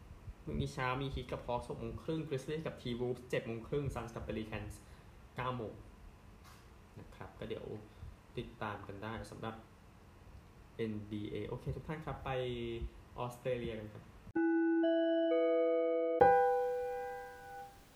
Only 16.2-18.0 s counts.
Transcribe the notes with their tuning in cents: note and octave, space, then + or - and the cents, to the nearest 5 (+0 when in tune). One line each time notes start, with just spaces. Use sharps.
B4 +0 G5 +20